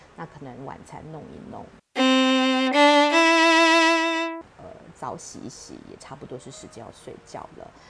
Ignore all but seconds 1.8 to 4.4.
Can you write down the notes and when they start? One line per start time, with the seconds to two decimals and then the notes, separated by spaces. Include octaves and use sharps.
1.97 C4
2.74 D4
3.14 E4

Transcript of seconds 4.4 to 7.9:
呃，澡洗一洗也差不多是时间要睡觉了。